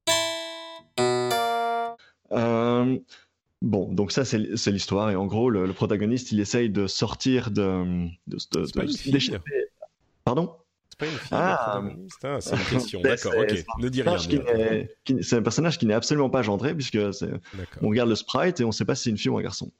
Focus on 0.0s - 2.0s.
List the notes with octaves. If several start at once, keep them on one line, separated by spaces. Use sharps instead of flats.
E4 A5 C6
B2
A#3 D5